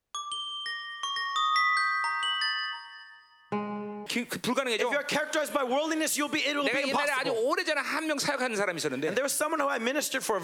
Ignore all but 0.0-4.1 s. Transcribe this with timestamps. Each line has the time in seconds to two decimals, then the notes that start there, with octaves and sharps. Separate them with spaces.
0.15 D6
0.32 G7
0.66 A#6
1.03 C#6
1.16 A#6
1.36 D#6
1.56 B6
1.77 G6
2.04 A#5
2.23 F#7
2.41 A6
3.52 G#3